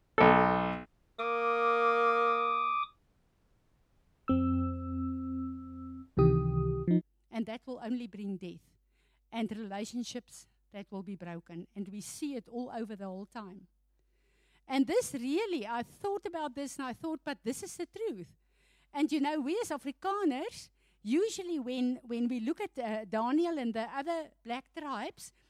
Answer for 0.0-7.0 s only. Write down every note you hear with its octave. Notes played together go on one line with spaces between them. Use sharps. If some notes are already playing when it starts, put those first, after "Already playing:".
B1 A4
A#3 D6 D#6
F2 C4 E6
C#2 C3 D#3 E3 G4 D#6
F3 D#4